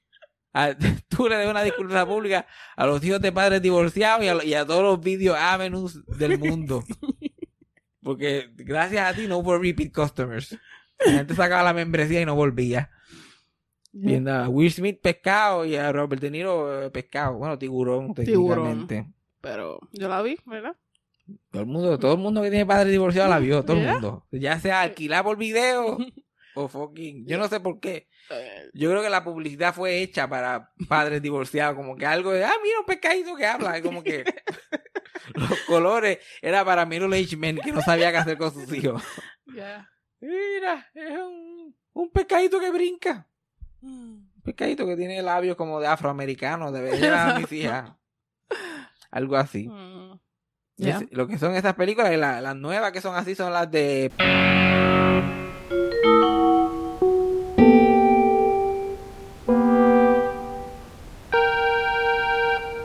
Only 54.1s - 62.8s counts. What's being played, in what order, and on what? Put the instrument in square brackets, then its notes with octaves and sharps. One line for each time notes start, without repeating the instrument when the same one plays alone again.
[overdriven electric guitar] C#3 F#3
[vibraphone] F4 C#5
A#4
A3 E4 A#4 A5 D#6 E6
E4 F#5 C#6
[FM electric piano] F#4
[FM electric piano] A#3 B3 A4 [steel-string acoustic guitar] G4
[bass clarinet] A#3 [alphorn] B3 [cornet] G4 [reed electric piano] B4
[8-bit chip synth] A#4 G5